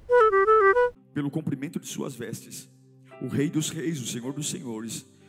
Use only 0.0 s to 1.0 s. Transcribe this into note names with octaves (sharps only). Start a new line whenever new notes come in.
B4
A4
G4
A4
G4
B4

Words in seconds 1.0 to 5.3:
pelo comprimento de suas vestes, o Rei dos Reis, o Senhor dos Senhores,